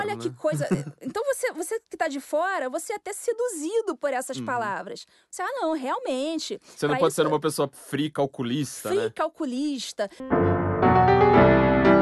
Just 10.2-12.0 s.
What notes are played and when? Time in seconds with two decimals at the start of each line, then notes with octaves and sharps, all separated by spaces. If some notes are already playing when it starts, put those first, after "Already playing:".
Already playing: C4
10.30 G1 F#2 D3 F3
10.82 E2 B2 F#3 F#4
10.95 F#4
11.08 G4
11.21 G#4
11.33 C2 C3 E3 G3 A4
11.85 E3 G3